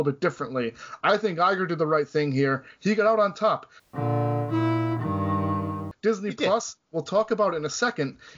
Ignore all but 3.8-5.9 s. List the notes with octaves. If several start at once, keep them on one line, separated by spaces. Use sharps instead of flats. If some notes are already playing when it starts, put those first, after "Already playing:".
A#2 D3
A#2 E4
G2 D#3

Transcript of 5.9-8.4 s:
Disney did. Plus, we'll talk about in a second,